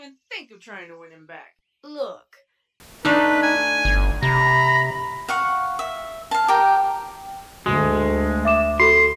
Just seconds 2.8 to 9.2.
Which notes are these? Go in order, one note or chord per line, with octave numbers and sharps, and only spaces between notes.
A3 D4 D#4 B4
G#5
G1
C3 A#5 B5
F5 F#5 C#6
E5
F5 A5
G4 A#4 G5
D2 G#3 F#4
E5 D6 E7
F#4 A4 C6